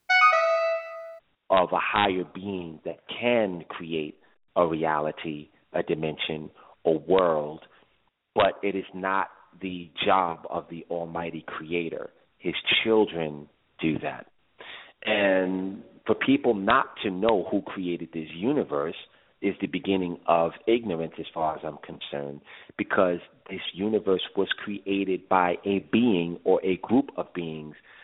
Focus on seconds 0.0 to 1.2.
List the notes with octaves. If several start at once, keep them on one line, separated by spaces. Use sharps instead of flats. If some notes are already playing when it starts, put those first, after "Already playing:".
F#5
D#6
E5